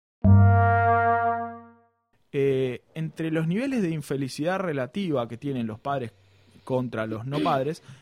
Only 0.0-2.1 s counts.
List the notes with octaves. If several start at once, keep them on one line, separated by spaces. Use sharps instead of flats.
G2 A#3